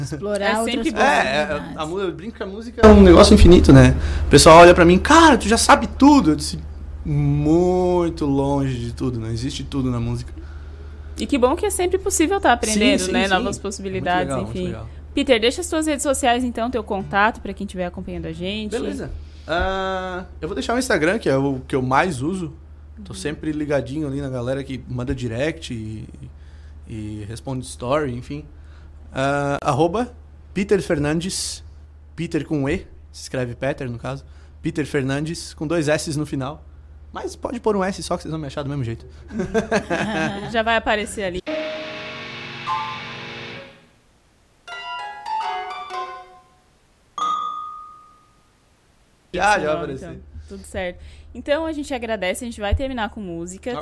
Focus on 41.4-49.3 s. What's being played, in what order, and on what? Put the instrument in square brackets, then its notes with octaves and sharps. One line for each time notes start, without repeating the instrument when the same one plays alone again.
[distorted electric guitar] A#2 C#3 [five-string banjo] D#4
[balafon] A5 C6 D6
[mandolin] F5 B5
G#5
A5 A#5
F#4 G#4 F#5
D6
F#4 C5
[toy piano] D6 D#6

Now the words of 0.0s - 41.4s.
Explorar É sempre bom. É, é, possibilidades. a, eu brinco que a música é um negócio infinito, né? O pessoal olha pra mim, cara, tu já sabe tudo. Eu disse, muito longe de tudo, não existe tudo na música. E que bom que é sempre possível estar aprendendo, Sim, sim, né? sim. Novas possibilidades, Muito legal, enfim. Peter, deixa as suas redes sociais, então, teu contato pra quem estiver acompanhando a gente. Beleza. Ah, eu vou deixar o Instagram, que é o que eu mais uso. Tô sempre ligadinho ali na galera que manda direct e, e responde story, enfim. Ah, arroba Peter Fernandes, Peter com E, se escreve Peter no caso. Peter Fernandes, com dois S no final. Mas pode pôr um S só que vocês vão me achar do mesmo jeito. já vai aparecer ali.